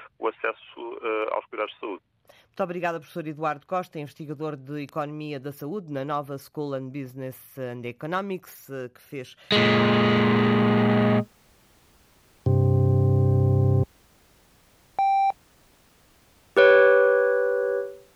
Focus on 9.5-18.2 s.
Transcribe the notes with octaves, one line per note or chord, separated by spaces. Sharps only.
A#2 G#3
G2 C3
G5
G4 B4 C#5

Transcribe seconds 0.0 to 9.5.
o acesso uh, aos cuidados de saúde. Muito obrigada, professor Eduardo Costa, investigador de Economia da Saúde na Nova School and Business and Economics, eh, que fez